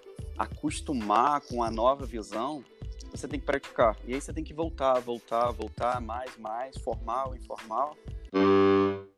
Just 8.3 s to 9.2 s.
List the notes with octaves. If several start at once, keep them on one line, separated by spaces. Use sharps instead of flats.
G2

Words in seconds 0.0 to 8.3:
acostumar com a nova visão, você tem que praticar. E aí você tem que voltar, voltar, voltar, mais, mais, formal, informal,